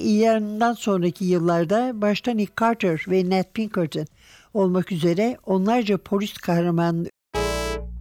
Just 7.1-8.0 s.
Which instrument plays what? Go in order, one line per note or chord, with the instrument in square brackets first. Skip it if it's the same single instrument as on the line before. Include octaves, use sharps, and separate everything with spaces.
[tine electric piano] A#1 [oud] D3 G#3 [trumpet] E4 [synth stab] G#4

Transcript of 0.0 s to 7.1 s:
ilanından sonraki yıllarda başta Nick Carter ve Nat Pinkerton olmak üzere onlarca polis kahramanının